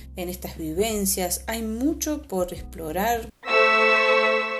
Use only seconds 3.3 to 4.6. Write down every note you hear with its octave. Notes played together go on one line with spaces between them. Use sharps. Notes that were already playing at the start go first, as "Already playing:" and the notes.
A3 C5 C#6 E6 B6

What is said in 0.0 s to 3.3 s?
en estas vivencias. Hay mucho por explorar,